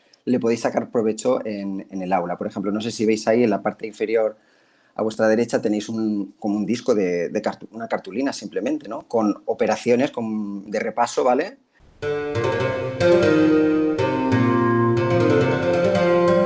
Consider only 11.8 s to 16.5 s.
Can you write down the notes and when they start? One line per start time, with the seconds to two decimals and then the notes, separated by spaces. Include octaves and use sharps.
12.02 D3
12.35 A#2
12.44 C3
12.52 A#2
12.60 C3
13.01 F3
13.12 G3
13.23 D#3
13.99 C3
14.32 A#2
14.97 C3
15.10 F3
15.20 D#3
15.30 D3
15.41 C3
15.51 D3
15.62 F3
15.73 F3
15.84 G3
15.95 F3
16.28 G3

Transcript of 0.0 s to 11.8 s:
le podéis sacar provecho en, el aula. Por ejemplo, no sé si veis ahí en la parte inferior a vuestra derecha tenéis un, como un disco de, una cartulina simplemente, ¿no? Con operaciones de repaso, ¿vale?